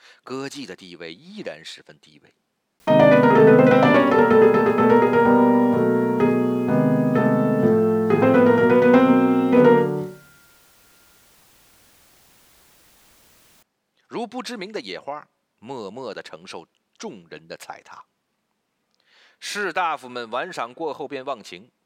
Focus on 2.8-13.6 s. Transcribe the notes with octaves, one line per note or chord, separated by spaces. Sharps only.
C3 D#3 G#3 D#4 D#5
D4 D5
B3 B4
A#3 A#4
G#4
C3 D#3 G#3 A3 A4
B3 B4
C4 C5
B4
C4 C5
B2 G3 A#3 D4 D5
C#4 C#5
A4
A#3 A#4
B2 G3 A3 A#3 A4
G#4
A3 A4
G#4
B2 G3 A3 B3 A4
A#3 A#4
G#4
A#3 A#4
B2 G3 B3
B2 F#3 A3
B2 F#3 A3 G#4
C3 D#3 G#3 B3
C3 D#3 G#3 A3 B3 A4
A2 F3 A3
A2 F3 A3 G#4
C4 C5
B3 B4
A#3 A#4
B2 F#3 A#3 A#4
B3 B4
B3 B4
C4 C5
B2 F#3 A#3
D3 F#3 B3 B4
A#3 A#4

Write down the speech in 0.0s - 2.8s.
歌妓的地位依然十分低微，